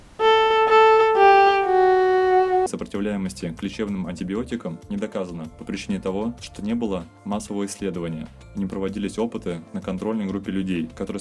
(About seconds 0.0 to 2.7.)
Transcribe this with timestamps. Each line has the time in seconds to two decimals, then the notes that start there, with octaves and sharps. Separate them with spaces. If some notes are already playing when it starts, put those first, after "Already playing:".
0.21 A4
0.69 A4
1.16 G4
1.65 F#4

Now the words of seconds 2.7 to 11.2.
сопротивляемости к лечебным антибиотикам не доказана по причине того, что не было массового исследования. Не проводились опыты на контрольной группе людей, которые